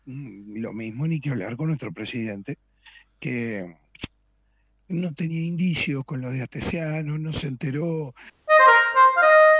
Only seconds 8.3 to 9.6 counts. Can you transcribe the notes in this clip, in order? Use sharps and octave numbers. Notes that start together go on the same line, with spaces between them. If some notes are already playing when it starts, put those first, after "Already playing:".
D#5
C5
A#4
C5
F5
D#5